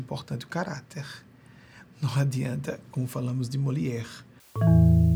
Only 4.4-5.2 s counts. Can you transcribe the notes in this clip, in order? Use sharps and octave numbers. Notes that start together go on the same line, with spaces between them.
A2
E3
E2